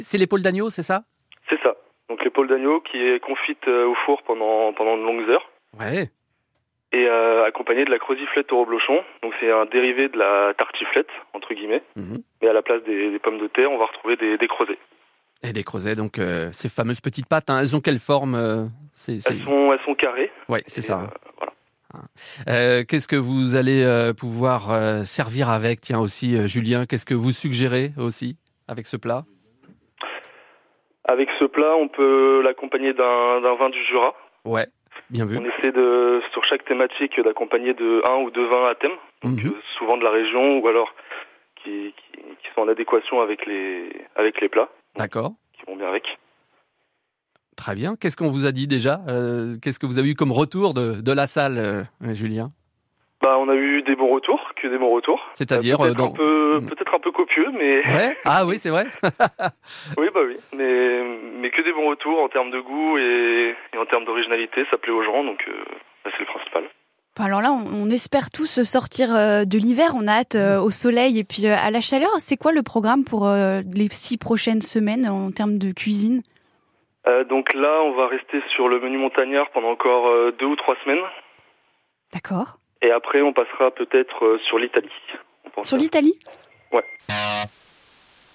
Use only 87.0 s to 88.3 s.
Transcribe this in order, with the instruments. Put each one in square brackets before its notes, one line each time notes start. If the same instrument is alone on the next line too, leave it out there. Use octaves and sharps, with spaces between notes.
[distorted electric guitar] G#2